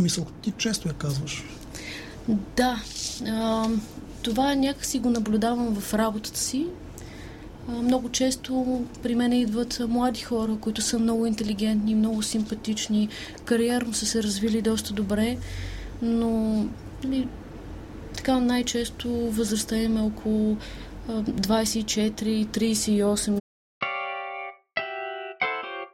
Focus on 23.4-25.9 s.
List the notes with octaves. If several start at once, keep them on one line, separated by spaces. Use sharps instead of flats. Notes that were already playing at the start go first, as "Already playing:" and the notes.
G4 C#5 D5 F5
F#4 G4 E5
E4 A4 C5 F#5
F4 G4 C5 C#5